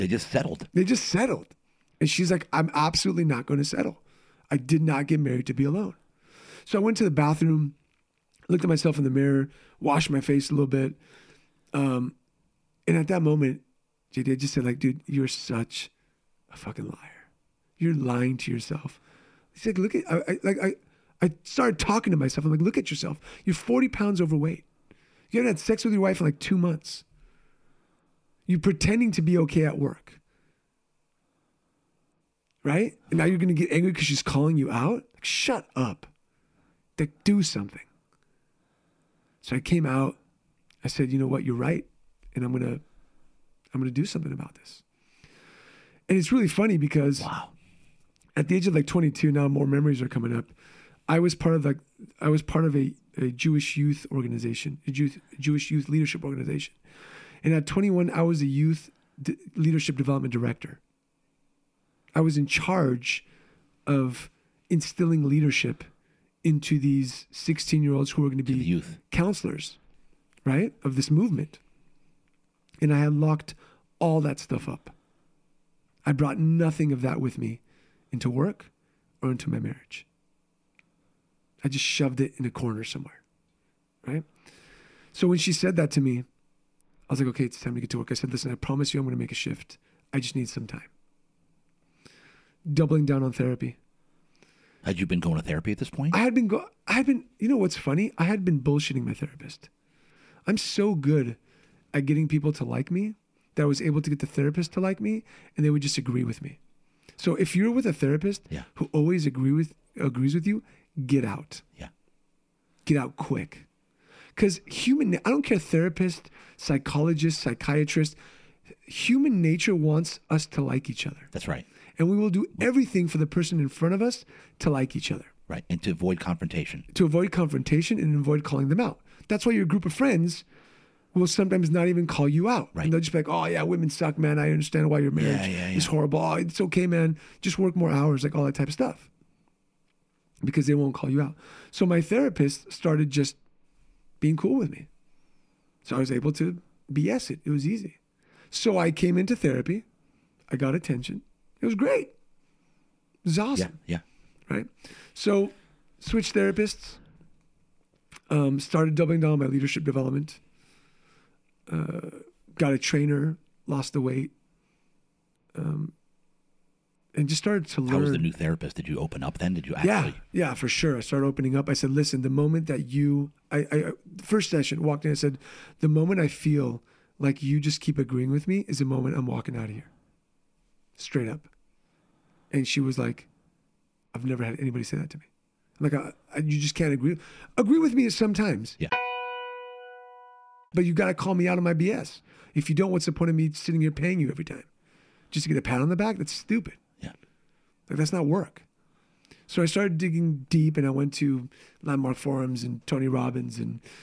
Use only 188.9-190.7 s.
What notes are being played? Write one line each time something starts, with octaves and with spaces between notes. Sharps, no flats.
B4 F#5